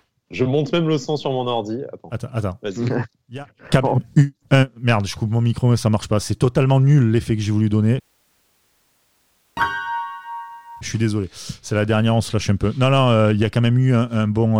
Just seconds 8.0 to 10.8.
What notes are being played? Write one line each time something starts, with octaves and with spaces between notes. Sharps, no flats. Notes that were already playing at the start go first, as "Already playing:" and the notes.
A#5 C#6 F#6 G6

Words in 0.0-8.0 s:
Je monte même le son sur mon ordi. Attends, Attends. Il y a quand même eu un. Merde, je coupe mon micro, mais ça marche pas. C'est totalement nul l'effet que j'ai voulu donner.